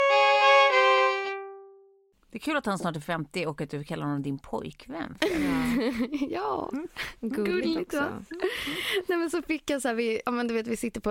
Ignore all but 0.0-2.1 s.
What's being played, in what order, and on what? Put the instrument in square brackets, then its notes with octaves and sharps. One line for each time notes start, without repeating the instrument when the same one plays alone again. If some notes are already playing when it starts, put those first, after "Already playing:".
Already playing: [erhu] C#5
[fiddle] G#4
[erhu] C#5
[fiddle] G4 [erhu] C5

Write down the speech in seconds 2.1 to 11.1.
Det är kul att han snart är 50 och att du kallar honom din pojkvän. ja, Gulligt Gulligt, va? också. Nej men så fick jag så här, vi, ja, men du vet vi sitter på